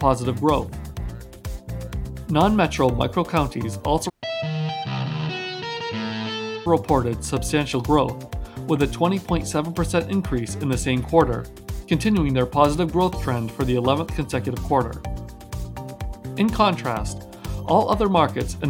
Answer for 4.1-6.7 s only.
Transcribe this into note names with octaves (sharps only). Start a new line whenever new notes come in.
E5
D#3
G5
C2
D#2
F#4
A#4
A#4
A2
A4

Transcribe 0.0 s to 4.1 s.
positive growth. Non metro micro counties also